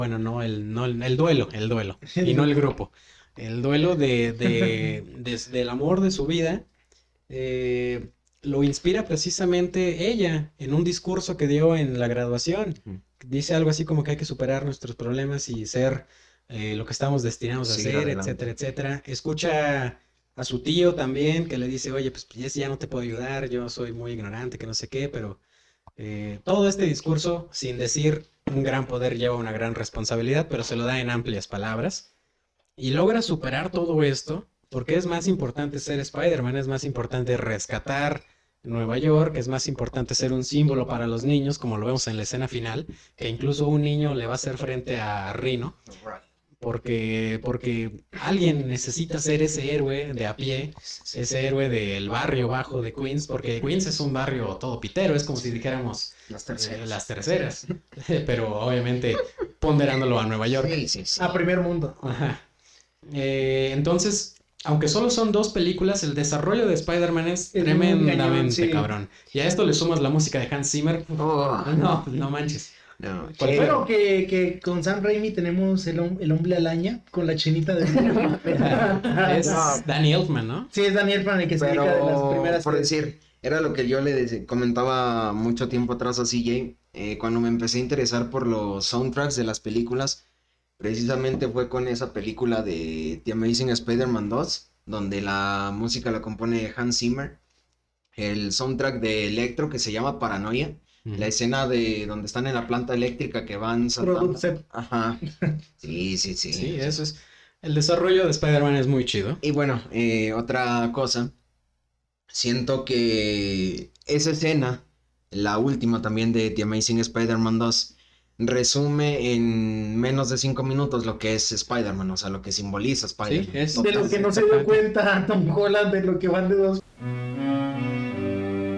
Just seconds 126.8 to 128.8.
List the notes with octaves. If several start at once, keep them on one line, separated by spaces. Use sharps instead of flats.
B2 B3
C#3 C#4
B2 B3
G2 G3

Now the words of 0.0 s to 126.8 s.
bueno, no el, no, el, el duelo, el duelo. Y no el grupo. El duelo de, de- de- del amor de su vida. eh, lo inspira precisamente ella en un discurso que dio en la graduación. Ujú. Dice algo así como que hay que superar nuestros problemas y ser eh, lo que estamos destinados a adelante. etcétera, etcétera. Escucha a su tío también que le dice, oye, pues ya, ya no te puedo ayudar, yo soy muy ignorante, que no sé qué, pero eh, todo este discurso, sin decir un gran poder lleva una gran responsabilidad, pero se lo da en amplias palabras. Y logra superar todo esto, porque es más importante ser Spider-Man, es más importante rescatar Nueva York, es más importante ser un símbolo para los niños, como lo vemos en la escena final, que incluso un niño le va a hacer frente a Rino, porque, porque alguien necesita ser ese héroe de a pie, ese héroe del barrio bajo de Queens, porque Queens es un barrio todo pitero, es como si dijéramos Las eh, terceras. las terceras, pero obviamente ponderándolo a Nueva York. Sí, sí, sí. A primer mundo. Ajá. Eh, entonces, aunque solo son dos películas, el desarrollo de Spider-Man es, tremendamente cañón, sí. cabrón. Y a esto le sumas la música de Hans Zimmer. Oh, No, no manches. No. Bueno, que, que con Sam Raimi tenemos el, el hombre alaña con la chinita de. es No. Danny Elfman, ¿no? sí, es Daniel para el que se dedica de las Pero, primeras. por decir, era lo que yo le comentaba mucho tiempo atrás a CJ, eh, cuando me empecé a interesar por los soundtracks de las películas, precisamente fue con esa película de The Amazing Spider-Man 2, donde la música la compone Hans Zimmer, el soundtrack de Electro que se llama Paranoia, la escena de donde están en la planta eléctrica que van saltando. Ajá. Sí, sí, sí. Sí, eso es. El desarrollo de Spider-Man es muy chido. Y bueno, eh, otra cosa, siento que esa escena, la última también de The Amazing Spider-Man 2, resume en menos de 5 minutos lo que es Spider-Man, o sea, lo que simboliza Sí, Spider-Man. es De lo que no se dio cuenta Tom Holland de lo que van de dos